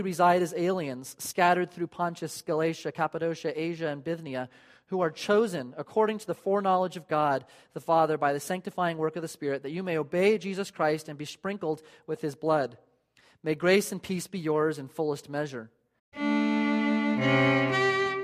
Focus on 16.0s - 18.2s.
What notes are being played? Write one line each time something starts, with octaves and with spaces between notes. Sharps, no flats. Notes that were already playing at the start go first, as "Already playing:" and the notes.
A3 D4
C3 C#4
G4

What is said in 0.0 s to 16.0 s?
reside as aliens, scattered through Pontus, Galatia, Cappadocia, Asia, and Bithynia, who are chosen according to the foreknowledge of God the Father by the sanctifying work of the Spirit, that you may obey Jesus Christ and be sprinkled with his blood. May grace and peace be yours in fullest measure.